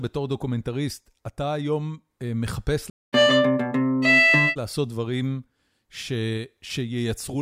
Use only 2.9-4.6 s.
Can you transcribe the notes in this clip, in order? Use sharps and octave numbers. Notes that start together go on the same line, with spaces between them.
B2 D5
C3
C3
B2
C3
E5
D3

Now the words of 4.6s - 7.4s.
לעשות דברים ש, שייצרו